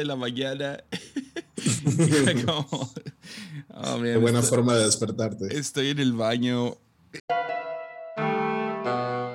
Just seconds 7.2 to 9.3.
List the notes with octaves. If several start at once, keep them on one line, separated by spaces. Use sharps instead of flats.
B4 F5
E5
D#3 G3 A3
B2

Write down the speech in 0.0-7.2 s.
la mañana. como, oh, Qué buena forma de despertarte. Estoy en el baño.